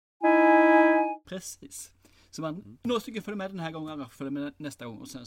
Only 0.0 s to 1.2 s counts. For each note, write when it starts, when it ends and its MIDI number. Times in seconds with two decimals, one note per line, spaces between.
0.22 1.11 63
0.22 1.11 64
0.22 1.11 80